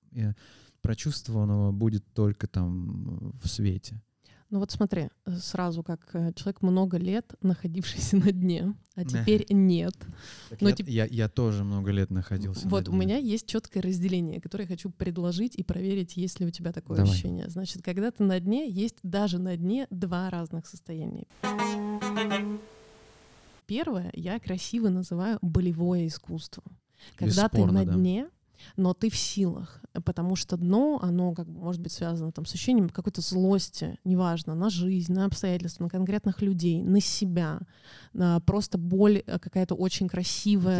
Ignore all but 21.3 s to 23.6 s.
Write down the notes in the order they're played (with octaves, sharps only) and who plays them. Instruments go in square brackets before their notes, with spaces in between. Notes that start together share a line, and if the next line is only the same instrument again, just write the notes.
[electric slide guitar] G#3 [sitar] B3
[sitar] A#3
[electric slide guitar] G#3 [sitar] B3
[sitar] A3
G3